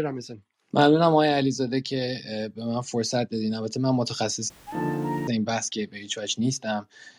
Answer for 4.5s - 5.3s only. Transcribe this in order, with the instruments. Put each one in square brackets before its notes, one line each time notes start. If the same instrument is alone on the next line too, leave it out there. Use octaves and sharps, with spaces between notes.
[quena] G#5
[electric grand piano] D3 F3 A#3 D#4 [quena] A5
[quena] A#5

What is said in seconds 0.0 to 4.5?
رمضانی. ممنونم آقای علیزاده که به من فرصت دادین. البته من متخصص